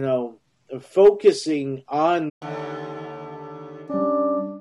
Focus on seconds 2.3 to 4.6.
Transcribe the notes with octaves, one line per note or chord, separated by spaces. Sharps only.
D#2 D3
G3 C#4 D4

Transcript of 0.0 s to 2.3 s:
know focusing on